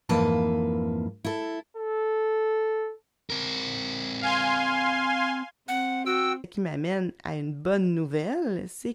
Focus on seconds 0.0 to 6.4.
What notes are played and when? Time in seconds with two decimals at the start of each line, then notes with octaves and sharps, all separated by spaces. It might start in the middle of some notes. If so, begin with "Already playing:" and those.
0.09 F2 G#2 E3 A#3 B4 A5
1.24 E4 A4
1.77 A4
3.30 C4 A#4
4.21 F5 G#5 C6
5.68 C4 F#5
6.06 F#4 G5 E6